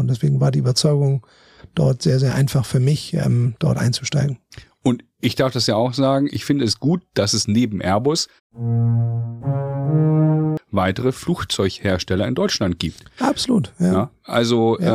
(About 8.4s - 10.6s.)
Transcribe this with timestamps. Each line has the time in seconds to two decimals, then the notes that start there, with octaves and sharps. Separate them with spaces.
8.54 A#2
9.42 C#3
9.86 D#3